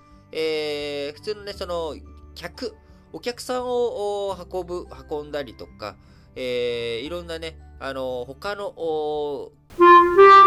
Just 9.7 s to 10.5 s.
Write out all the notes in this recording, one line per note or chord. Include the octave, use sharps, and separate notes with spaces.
F4
G4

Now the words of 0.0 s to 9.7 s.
えー、普通のね、その、客、お客さんを運ぶ、運んだりとか、えー、いろんなね、あの、他の、